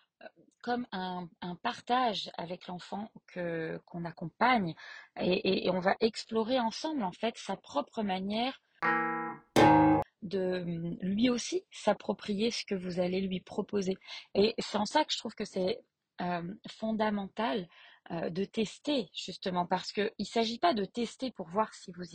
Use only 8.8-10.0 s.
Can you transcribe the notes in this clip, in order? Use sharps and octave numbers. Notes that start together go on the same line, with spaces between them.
E3 A#3
D#2 G#2 D#3